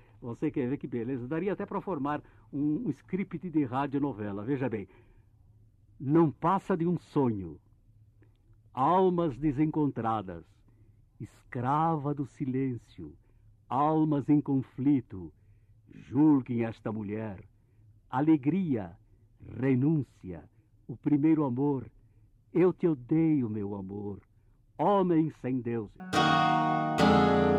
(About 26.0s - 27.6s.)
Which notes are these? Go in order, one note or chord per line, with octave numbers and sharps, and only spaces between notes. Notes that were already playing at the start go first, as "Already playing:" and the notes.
Already playing: F#3
D#3 A#3 D#4 F#4
F2 D3 G#3 D4 G#4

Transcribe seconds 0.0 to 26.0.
Você quer ver que beleza? Daria até para formar um, um script de radionovela. Veja bem. Não passa de um sonho. Almas desencontradas. Escrava do silêncio almas em conflito, julguem esta mulher. Alegria, renúncia, o primeiro amor. Eu te odeio, meu amor. Homem sem Deus.